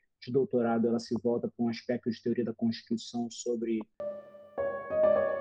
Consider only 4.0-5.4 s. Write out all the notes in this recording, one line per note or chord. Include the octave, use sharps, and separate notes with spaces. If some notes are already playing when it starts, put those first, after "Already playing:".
Already playing: D5
C#5
D#5
D5
C#5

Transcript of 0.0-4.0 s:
de doutorado ela se volta para um aspecto de teoria da Constituição sobre